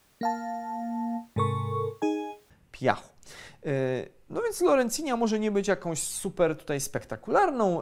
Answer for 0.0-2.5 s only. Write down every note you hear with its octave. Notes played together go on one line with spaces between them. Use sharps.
A#3 F5 A5
G#2 C3 A4 A#4 C#6
D#4 G#4 G#5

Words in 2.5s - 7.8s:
piachu. E, no więc Lorencinia może nie być jakąś super tutaj spektakularną